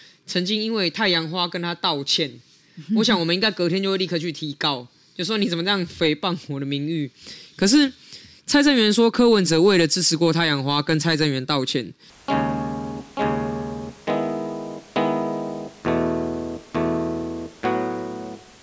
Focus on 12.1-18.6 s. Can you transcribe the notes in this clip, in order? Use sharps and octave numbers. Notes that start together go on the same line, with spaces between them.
D#2 C#3 G#3 C#4
D#2 C#3 G#3 C#4
D#3 G#3 B3 E4
D#3 G#3 B3 E4
E2 B2 A3
E2 B2 A3
A2 F#3 B3 F#4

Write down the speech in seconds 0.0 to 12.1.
曾经因为太阳花跟他道歉，我想我们应该隔天就会立刻去提告，就说你怎么这样诽谤我的名誉？可是。蔡正元说：“柯文哲为了支持过太阳花，跟蔡正元道歉